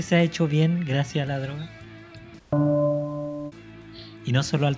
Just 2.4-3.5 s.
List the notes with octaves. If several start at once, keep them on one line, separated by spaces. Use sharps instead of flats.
D3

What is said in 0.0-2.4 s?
se ha hecho bien gracias a la droga.